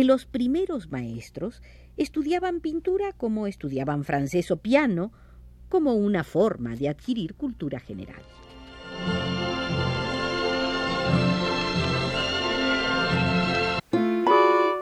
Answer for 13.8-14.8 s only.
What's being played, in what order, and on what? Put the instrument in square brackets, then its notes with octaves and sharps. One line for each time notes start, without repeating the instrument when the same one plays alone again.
[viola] A3 [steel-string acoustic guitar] F4
[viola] F#4 D5 [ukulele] G#4 B5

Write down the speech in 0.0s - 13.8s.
los primeros maestros estudiaban pintura como estudiaban francés o piano, como una forma de adquirir cultura general.